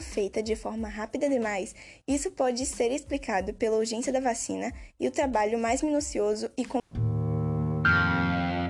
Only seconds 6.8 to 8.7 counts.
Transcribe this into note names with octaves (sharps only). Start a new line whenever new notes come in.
D#2 A2
F2 F6 G6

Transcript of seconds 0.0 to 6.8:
feita de forma rápida demais, isso pode ser explicado pela urgência da vacina e o trabalho mais minucioso e com,